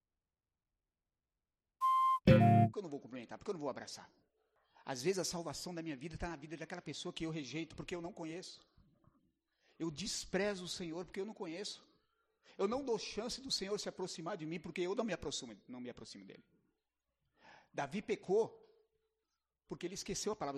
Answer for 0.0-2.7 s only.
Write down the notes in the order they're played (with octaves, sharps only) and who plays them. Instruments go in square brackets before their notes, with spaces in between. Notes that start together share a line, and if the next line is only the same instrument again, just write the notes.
[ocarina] C6
[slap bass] A2 C#3 F#3 [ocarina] C5
[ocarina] F5